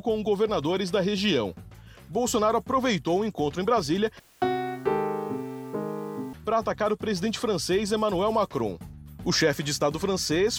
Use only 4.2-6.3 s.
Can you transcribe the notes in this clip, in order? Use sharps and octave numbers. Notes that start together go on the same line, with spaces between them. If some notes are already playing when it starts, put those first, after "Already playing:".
C3 F#4
D#3 G#3 G4 A4
C3
D#3 G#3
C3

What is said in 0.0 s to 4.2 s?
com governadores da região. Bolsonaro aproveitou o encontro em Brasília